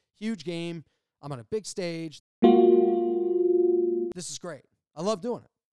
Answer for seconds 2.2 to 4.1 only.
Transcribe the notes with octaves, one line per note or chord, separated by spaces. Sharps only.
G#3 A#3 F4 F#4